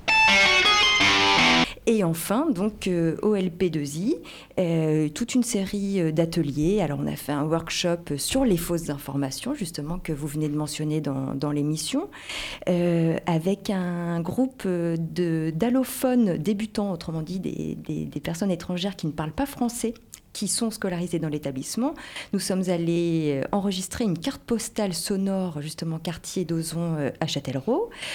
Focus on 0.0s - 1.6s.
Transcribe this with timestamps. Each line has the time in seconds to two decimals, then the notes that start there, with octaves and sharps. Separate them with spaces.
0.09 A5
0.28 G3
0.45 F#4
0.65 G#4
0.83 C6
1.01 G2
1.38 E2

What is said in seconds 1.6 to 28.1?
Et enfin donc OLP2I, toute une série d'ateliers. Alors on a fait un workshop sur les fausses informations justement que vous venez de mentionner dans, l'émission avec un groupe d'allophones débutants, autrement dit des, personnes étrangères qui ne parlent pas français qui sont scolarisées dans l'établissement. Nous sommes allés euh, enregistrer une carte postale sonore, justement quartier d'Ozon euh, à Châtellerault.